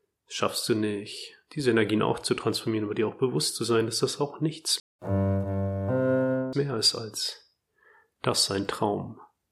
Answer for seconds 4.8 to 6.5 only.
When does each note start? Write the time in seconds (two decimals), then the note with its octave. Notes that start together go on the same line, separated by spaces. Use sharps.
5.03 G2
5.45 G2
5.88 C3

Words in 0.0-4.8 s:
schaffst du nicht. Diese Energien auch zu transformieren, aber dir auch bewusst zu sein, dass das auch nichts